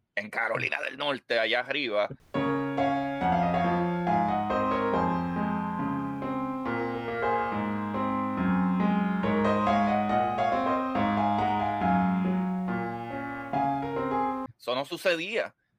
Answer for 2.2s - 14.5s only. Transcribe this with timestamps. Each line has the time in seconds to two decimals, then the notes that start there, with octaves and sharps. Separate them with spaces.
2.34 C#3 A#4 C#5
2.77 C#4 C#5 F5
3.21 F2 F#5
3.32 F5
3.43 D#5
3.54 C#5 F5
3.64 F3
4.07 G#2 F5 G#5
4.28 D#5 F#5
4.50 C4 C5 D#5
4.71 A#4 C#5
4.93 F2 G#4 C5
5.36 G#3
5.79 C#3
6.22 C4
6.65 A#2 A#4
6.94 A#4
7.08 A#3
7.22 G#4 C5
7.52 G#2
7.94 C4
8.37 F#2
8.80 G#3
9.23 G#2 A#4 C#5
9.45 C5 D#5
9.66 G#3 C#5 F5
9.87 D#5 F#5
10.09 A#2 D#5 F#5
10.38 C#5 F5
10.52 C4
10.66 C5 D#5
10.95 G#2 C#5 F5
11.17 F5 G#5
11.38 G#3 F#5 A#5
11.59 F5 G#5
11.81 F#2 F5 G#5
12.25 F#3
12.68 A#2
13.11 C#4
13.53 C#3 F5 G#5
13.82 A#4
13.96 C4
14.11 G#4